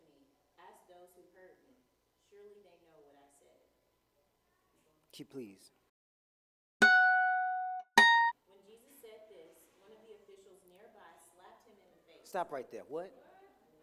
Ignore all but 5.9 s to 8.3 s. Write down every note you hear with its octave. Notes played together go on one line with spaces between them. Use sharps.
F#5
A#5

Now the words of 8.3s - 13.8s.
When Jesus said this, one of the officials nearby slapped him in the face. Stop right there. What?